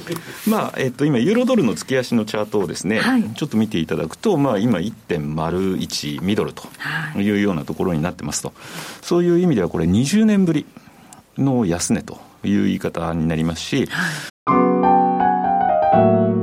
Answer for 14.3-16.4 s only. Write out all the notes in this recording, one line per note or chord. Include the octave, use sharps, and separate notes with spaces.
C#3 F#3 B3 C6 D6
G5 A5
F#5 G#5
F5 G5
F#5
D#5 F5
G5
A2 F#3 A#3 E5 F#5